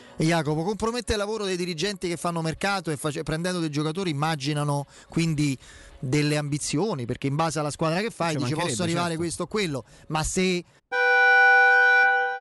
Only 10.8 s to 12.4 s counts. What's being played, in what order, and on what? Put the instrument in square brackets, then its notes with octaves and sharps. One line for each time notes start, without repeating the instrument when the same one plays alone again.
[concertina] B4 G5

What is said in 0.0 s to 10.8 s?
Jacopo, compromette il lavoro dei dirigenti che fanno mercato e face- prendendo dei giocatori immaginano quindi delle ambizioni, perché in base alla squadra che fai Ci dici posso arrivare certo. questo o quello, ma se